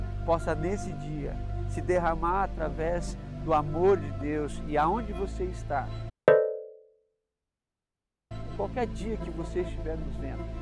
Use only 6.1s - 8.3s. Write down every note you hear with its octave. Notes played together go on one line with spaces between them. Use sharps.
A4 B4 C5 D5 D#5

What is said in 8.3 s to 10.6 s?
qualquer dia que você estiver nos vendo,